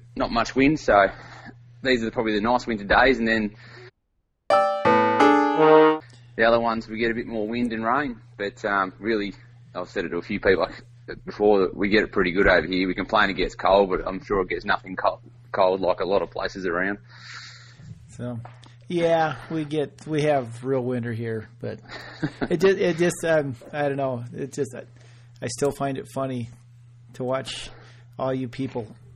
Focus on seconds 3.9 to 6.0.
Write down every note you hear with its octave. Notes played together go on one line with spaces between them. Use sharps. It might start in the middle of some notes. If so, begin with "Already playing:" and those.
D5 G5 E6
A2 B3
D4 G#4 A4
D#3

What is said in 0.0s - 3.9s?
not much wind. So these are probably the nice winter days, and then